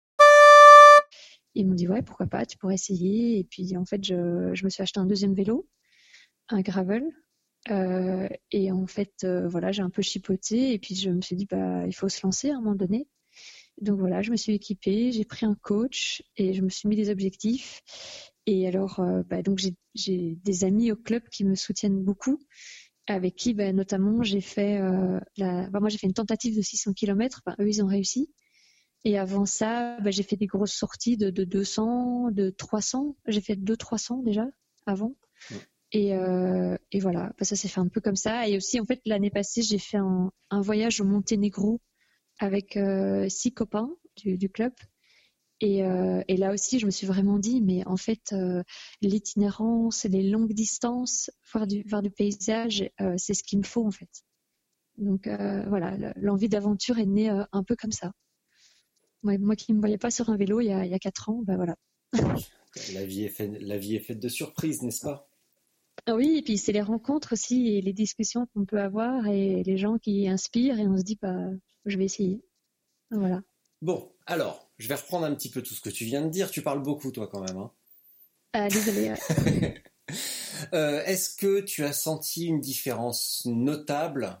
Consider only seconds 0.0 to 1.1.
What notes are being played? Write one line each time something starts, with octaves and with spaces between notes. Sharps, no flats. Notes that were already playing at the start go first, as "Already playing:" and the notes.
D5 D6